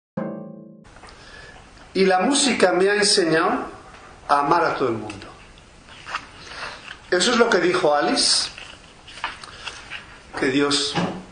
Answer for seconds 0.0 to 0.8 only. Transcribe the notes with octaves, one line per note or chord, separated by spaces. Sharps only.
D#3 E3 G3 A3 C5 C#5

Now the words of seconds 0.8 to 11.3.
y la música me ha enseñado a amar a todo el mundo. Eso es lo que dijo Alice que Dios